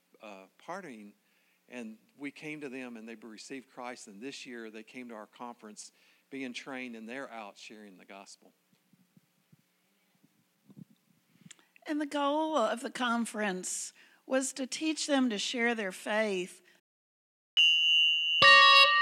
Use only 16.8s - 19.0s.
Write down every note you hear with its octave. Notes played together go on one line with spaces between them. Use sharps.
F7 F#7
C#5 D6 A#6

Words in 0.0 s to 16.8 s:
uh, partying, and we came to them and they received Christ. And this year they came to our conference being trained, and they're out sharing the gospel. And the goal of the conference was to teach them to share their faith